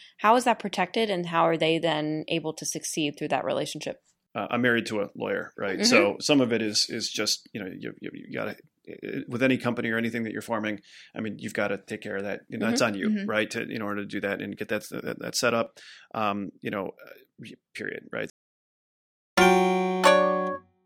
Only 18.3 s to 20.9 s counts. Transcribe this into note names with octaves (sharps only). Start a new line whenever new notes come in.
F#3 F4 G5
D4 C#5 D5